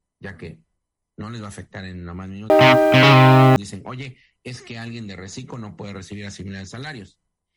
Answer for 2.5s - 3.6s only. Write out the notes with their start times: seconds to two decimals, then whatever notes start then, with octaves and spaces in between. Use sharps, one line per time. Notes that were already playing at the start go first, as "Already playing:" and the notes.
Already playing: D#4 G4
2.61 C3
2.94 C3
3.03 C#3
3.12 C3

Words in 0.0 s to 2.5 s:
ya que no les va a afectar en lo más mínimo.